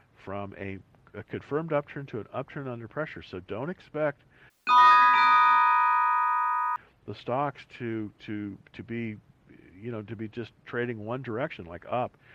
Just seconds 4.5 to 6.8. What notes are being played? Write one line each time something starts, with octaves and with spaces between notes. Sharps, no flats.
B5 D#6 F#6 D#7
A#6
G#6
B6
A#5 D#6 F#6 D7
D#7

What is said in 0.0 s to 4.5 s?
from a, a confirmed upturn to an upturn under pressure. So don't expect